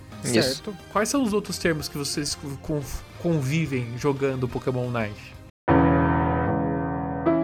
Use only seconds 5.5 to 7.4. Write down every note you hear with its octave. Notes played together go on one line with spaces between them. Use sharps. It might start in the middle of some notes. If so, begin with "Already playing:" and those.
E1 E2 C#3 E3 C#4
E1 E2 C#3 G#3
E3 C#4 E4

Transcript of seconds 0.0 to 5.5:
Isso. Certo. Quais são os outros termos que vocês con- convivem jogando Pokémon Night?